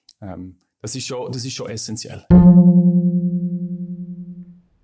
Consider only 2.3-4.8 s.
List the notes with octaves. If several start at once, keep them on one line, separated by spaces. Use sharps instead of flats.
F3 F#3